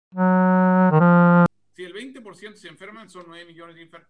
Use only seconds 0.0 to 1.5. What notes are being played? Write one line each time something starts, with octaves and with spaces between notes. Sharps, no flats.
F#3
D#3
F3